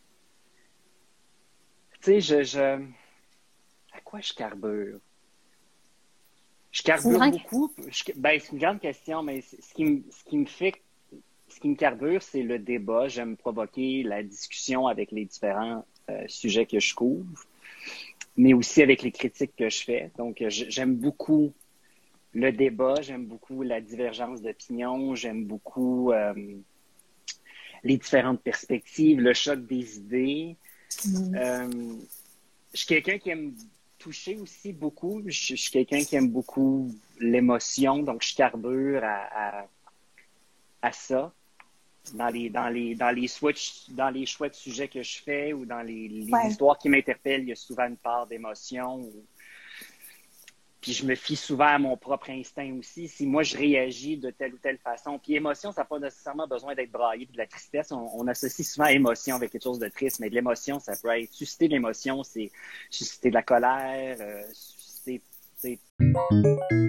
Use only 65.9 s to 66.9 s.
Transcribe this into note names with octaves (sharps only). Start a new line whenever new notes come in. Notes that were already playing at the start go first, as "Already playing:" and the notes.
F#2 B2 D3
C5 F5 A#5 B5 C#6
G#2 G#3 D#4
D3 G#4 D5
C#5 F#5
A#2 E4 G#6 C7